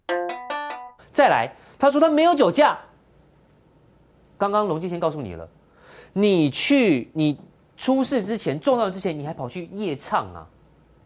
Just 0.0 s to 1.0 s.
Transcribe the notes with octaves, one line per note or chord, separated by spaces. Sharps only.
F3
B3
D4
B3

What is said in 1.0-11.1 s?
再来，他说他没有酒驾。刚刚龙继先告诉你了，你去你出事之前撞到之前，你还跑去夜唱啊？